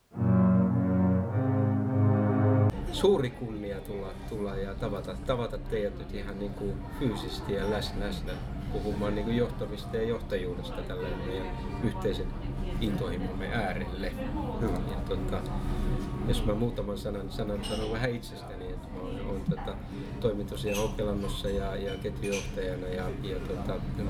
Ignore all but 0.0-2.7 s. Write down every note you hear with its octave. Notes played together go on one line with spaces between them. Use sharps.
F#2 A#2
F#2 A#2
G#2 C3
G#2 C3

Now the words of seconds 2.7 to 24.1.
suuri kunnia tulla, tulla ja tavata, tavata teidät nyt ihan niin kuin fyysisesti ja läsnä, läsnä puhumaan niin kuin johtamista ja johtajuudesta tällä meidän yhteisen intohimomme äärelle. Hyvä. Ja, tota, jos mä muutaman sanan, sanan sanon vähän itsestäni, että mä oon, oon tota, toimin tosiaan Hokkelannossa ja, ja ketjujohtajana ja, ja tota,